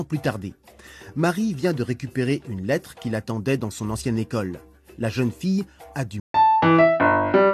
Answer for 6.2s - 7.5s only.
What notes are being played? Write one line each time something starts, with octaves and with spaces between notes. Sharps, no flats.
A5
E3
E5
G1
G3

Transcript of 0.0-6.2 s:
plus tarder. Marie vient de récupérer une lettre qu'il attendait dans son ancienne école. La jeune fille a du